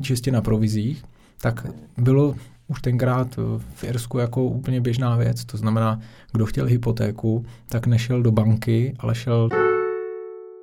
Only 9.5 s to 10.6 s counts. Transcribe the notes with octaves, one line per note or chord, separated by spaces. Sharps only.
F#4 A4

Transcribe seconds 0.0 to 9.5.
čistě na provizích, tak bylo už tenkrát v Irsku jako úplně běžná věc. To znamená, kdo chtěl hypotéku, tak nešel do banky, ale šel